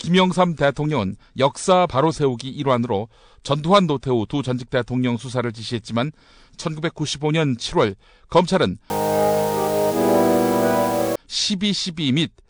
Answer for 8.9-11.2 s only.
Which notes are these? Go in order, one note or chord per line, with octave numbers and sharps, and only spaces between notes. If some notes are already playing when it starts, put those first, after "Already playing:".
Already playing: G#2 D#3 G#3 D#4
G#4
G4
G#4
A#2 G3 B3 E4 G#4
B4
C#5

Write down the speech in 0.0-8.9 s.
김영삼 대통령은 역사 바로 세우기 일환으로 전두환 노태우 두 전직 대통령 수사를 지시했지만 1995년 7월 검찰은